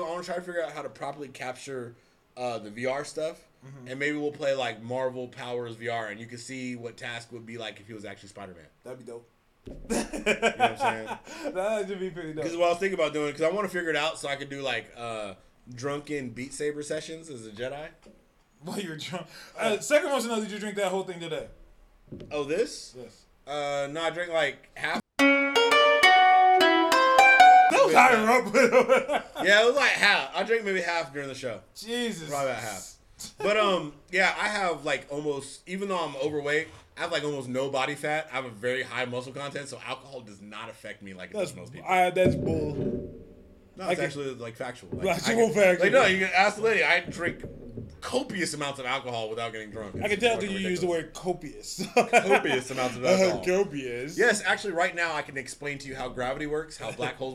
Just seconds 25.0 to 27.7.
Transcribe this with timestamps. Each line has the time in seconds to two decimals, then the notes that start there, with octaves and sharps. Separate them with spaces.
25.19 C#4
25.56 A#4
25.71 D5
26.03 F#4
26.61 E4
26.92 C5
27.19 G5
27.40 F#5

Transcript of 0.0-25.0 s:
I want to try to figure out how to properly capture uh, the VR stuff, Mm-hmm. and maybe we'll play like Marvel Powers VR, and you can see what Task would be like if he was actually Spider Man. That'd be dope. You know what I'm saying? That should be pretty dope. Because what I was thinking about doing, because I want to figure it out so I could do like uh, drunken Beat Saber sessions as a Jedi. While you're drunk. Uh, second one, know, did you drink that whole thing today? Oh, this? Yes. Uh, no, I drank like half.